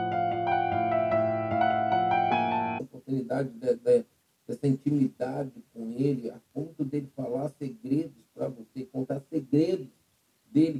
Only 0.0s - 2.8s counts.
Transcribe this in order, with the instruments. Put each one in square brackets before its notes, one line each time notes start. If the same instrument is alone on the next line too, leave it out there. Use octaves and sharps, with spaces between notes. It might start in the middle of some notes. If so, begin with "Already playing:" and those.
Already playing: [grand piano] A2 F3 F#5
F5
F3 F5
G5
F#5
A2 F5
E5
A2 E5
A2 F5
F#5
F5
F3 F#5
G5
A#3 G#5
A5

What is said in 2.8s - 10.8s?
oportunidade de, de, dessa intimidade com Ele, a ponto dele falar segredos para você, contar segredos dele